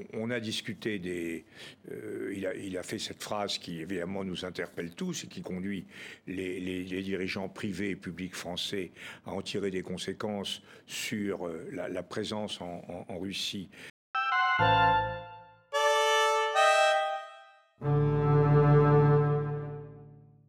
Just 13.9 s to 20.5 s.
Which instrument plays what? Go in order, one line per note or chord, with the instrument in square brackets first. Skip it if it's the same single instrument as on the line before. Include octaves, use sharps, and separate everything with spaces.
[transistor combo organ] G5 E6
F#5 C6
[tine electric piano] A1 B4 C5 [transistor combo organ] F5 [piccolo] A5
[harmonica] A4 D5
D#5 E5 G5
[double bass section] A1 D3